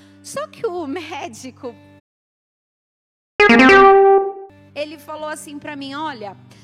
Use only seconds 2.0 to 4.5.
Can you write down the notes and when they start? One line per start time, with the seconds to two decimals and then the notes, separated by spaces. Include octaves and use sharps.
3.40 G#4
3.49 A#3
3.59 C4
3.69 G4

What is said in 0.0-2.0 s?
Só que o médico,